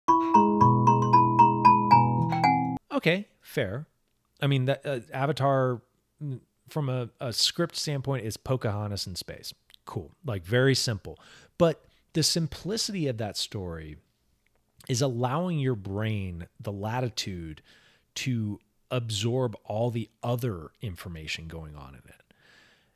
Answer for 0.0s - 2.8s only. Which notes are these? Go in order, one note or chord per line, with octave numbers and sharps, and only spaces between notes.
E4 B5 C#6
G#3 A#5 C6
B2 B5 C#6
G#3 A#5 C6
C6
E4 A5 B5
G#3 A#5 C6
G#3 A5 B5
B2 G#5 A#5
E3
G5
C4 F#5 G#5